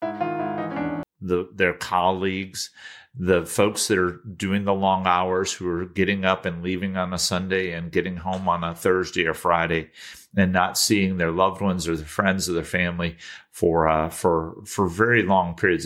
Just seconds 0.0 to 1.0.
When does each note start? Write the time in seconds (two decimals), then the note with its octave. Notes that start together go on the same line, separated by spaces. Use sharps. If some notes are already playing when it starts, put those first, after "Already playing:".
0.02 G#2 E4
0.21 D#3 F4
0.39 G#2 E4
0.58 E3 D#4
0.71 C#4
0.76 E2 D4